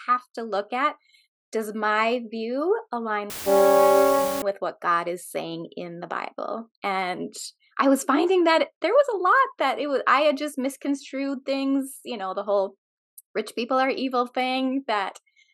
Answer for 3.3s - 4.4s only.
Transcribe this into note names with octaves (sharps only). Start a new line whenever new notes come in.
G3 C#4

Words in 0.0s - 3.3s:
have to look at does my view align